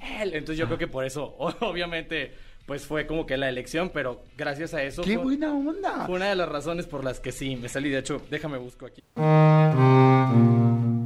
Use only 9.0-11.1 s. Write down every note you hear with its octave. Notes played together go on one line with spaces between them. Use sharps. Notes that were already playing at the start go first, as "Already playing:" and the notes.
D#3
C3
A#2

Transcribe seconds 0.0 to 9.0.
él. Entonces yo creo que por eso, obviamente, pues fue como que la elección, pero gracias a eso. ¡Qué fue, buena onda! fue una de las razones por las que sí, me salí. De hecho, déjame busco aquí.